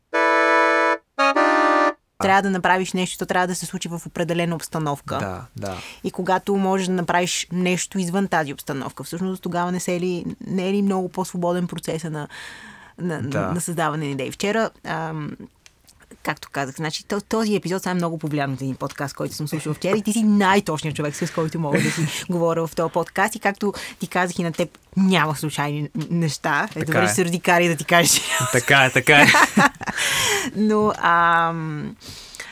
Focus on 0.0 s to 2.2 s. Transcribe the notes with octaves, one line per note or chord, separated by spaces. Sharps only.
E4 A4 B4 D5
C#4 C#5 D#5 G#5 D#6 F6
D4 D#4 F4 G4 D5